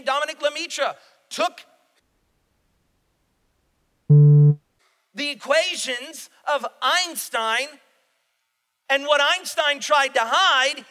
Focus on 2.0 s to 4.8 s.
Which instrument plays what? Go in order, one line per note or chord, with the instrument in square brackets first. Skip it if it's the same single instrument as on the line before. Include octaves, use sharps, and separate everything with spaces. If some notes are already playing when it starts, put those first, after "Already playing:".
[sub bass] D3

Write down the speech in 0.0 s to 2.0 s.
Dominic Lemaitre took